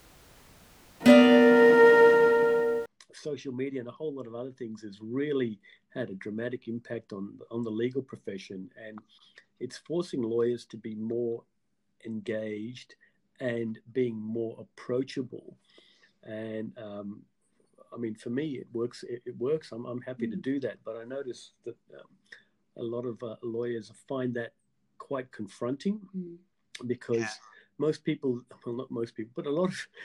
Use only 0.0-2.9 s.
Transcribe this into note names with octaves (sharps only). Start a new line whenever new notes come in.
B3 A#4 D5 F5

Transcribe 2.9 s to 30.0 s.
social media and a whole lot of other things has really had a dramatic impact on on the legal profession, and it's forcing lawyers to be more engaged and being more approachable. And um, I mean, for me, it works. It, it works. I'm, I'm happy to do that. But I notice that um, a lot of uh, lawyers find that quite confronting Mm. because most people well not most people but a lot of